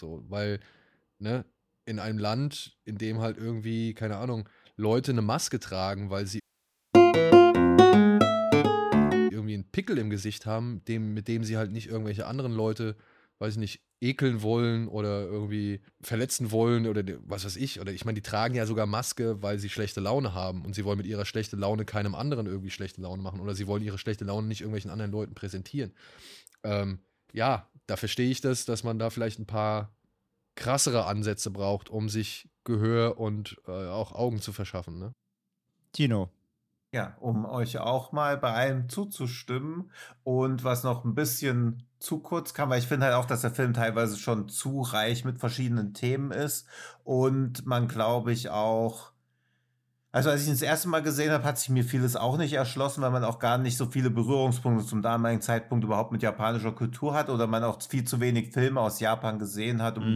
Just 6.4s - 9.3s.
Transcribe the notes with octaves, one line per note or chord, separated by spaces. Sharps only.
F4
E3
F4
F2
F#4
G#3
E5
D3
G#4
D2
F#4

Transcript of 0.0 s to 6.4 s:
So, weil, ne, in einem Land, in dem halt irgendwie, keine Ahnung, Leute eine Maske tragen, weil sie